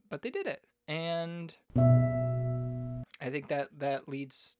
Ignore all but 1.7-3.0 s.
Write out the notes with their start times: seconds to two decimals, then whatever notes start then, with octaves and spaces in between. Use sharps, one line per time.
1.76 B2 E5